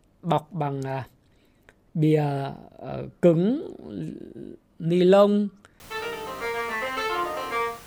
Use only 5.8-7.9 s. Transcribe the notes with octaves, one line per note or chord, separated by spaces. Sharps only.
A4
G2 D#3 G3 A#4
A4
C4
A#3
A#3
A3
C4
A4
D#2 D3 F3 F4
D#4
C4
A#3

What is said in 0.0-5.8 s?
bọc bằng uh, bìa uh, cứng ni lông